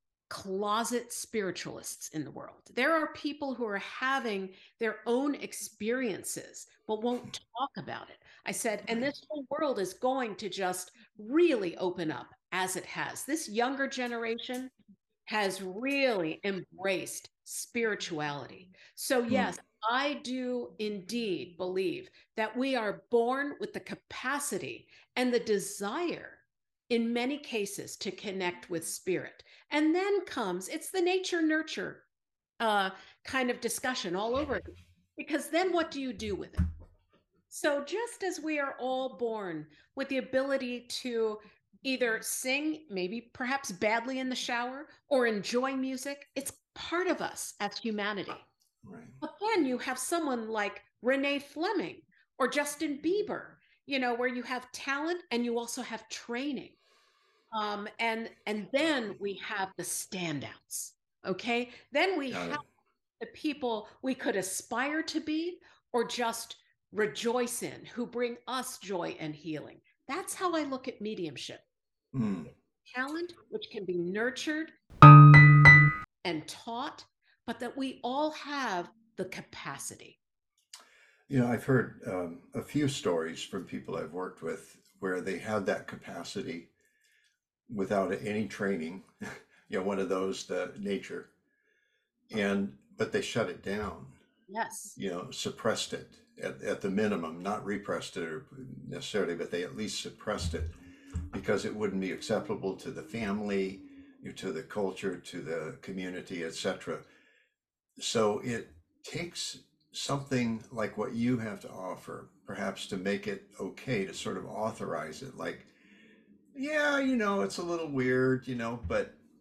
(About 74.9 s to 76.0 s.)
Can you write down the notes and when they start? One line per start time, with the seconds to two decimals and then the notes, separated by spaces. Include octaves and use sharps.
75.02 D3 D#6
75.34 B6
75.65 B6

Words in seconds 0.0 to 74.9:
closet spiritualists in the world. There are people who are having their own experiences but won't talk about it. I said, and this whole world is going to just really open up as it has. This younger generation has really embraced spirituality. So, yes, I do indeed believe that we are born with the capacity and the desire in many cases to connect with spirit. And then comes it's the nature nurture uh, kind of discussion all over it. Because then what do you do with it? So, just as we are all born with the ability to either sing, maybe perhaps badly in the shower, or enjoy music, it's part of us as humanity. Right. But then you have someone like Renee Fleming or Justin Bieber, you know, where you have talent and you also have training. Um, and and then we have the standouts. Okay. Then we Got it. have the people we could aspire to be or just rejoice in who bring us joy and healing. That's how I look at mediumship Mm. talent, which can be nurtured